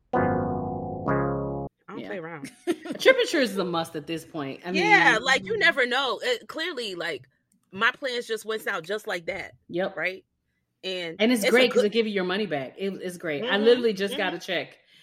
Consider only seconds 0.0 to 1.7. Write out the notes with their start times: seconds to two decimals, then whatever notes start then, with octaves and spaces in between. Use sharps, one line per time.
0.13 G#1 F#2 F3 B3
1.06 C#2 C#3 F3 G#3